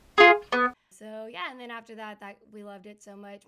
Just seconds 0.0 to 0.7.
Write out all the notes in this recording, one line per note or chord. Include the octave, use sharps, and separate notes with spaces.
F4 G#4
B3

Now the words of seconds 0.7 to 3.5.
So yeah, and then after that, that we loved it so much.